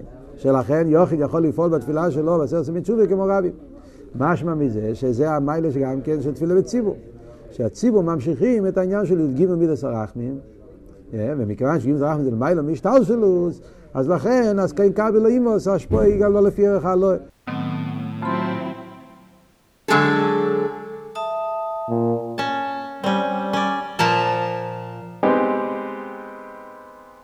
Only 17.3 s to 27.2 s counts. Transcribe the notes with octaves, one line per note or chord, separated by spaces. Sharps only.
A2 D#3 F#3 B3 C4
F#3 C4 E4 F4 A5 B5 C6
D3 F#3 G#3 G#4 A4
E5 A5 D#6
A#2
C#4 A5
G3 C4 C#4
G3
C#4 D5
A#2 F3 A#4 A5
G#3 B3 C4 D#4 G4